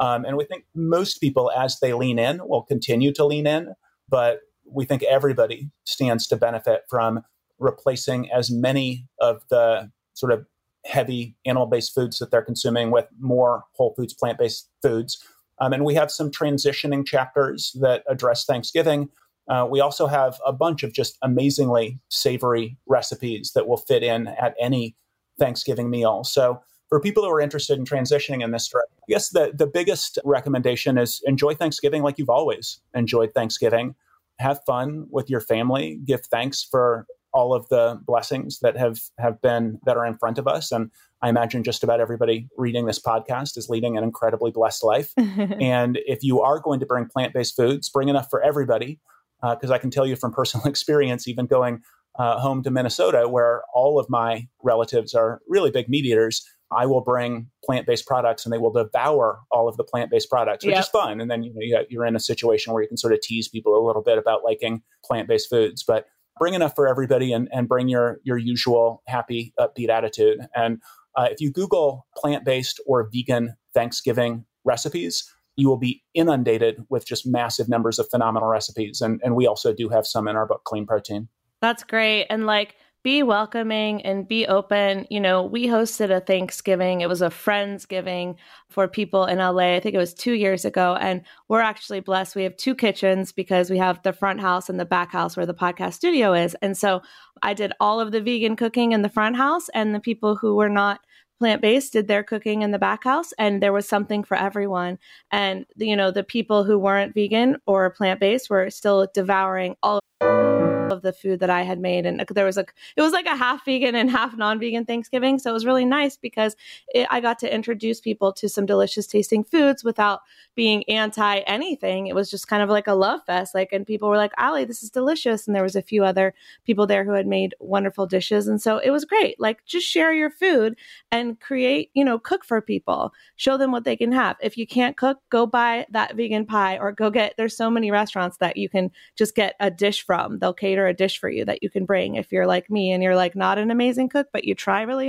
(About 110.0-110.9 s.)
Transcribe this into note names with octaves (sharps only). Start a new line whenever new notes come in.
A2 B4 D5
C#4
E3